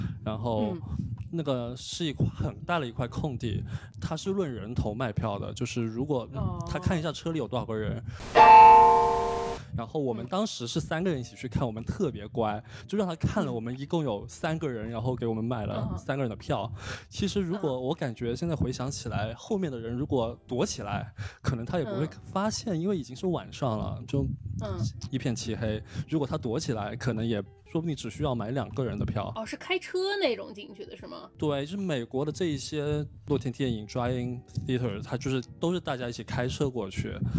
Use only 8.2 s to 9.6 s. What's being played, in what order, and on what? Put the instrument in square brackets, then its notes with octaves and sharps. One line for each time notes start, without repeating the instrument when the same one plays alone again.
[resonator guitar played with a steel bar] G#2 C3 A#3 A4 A5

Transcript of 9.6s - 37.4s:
然后我们当时是三个人一起去看，我们特别乖，就让他看了我们一共有三个人，然后给我们买了三个人的票。其实如果我感觉现在。回想起来，后面的人如果躲起来，可能他也不会发现，因为已经是晚上了，就一片漆黑。如果他躲起来，可能也。说不定只需要买两个人的票哦，是开车那种进去的是吗？对，就是美国的这一些露天电影 （drive-in theater），它就是都是大家一起开车过去，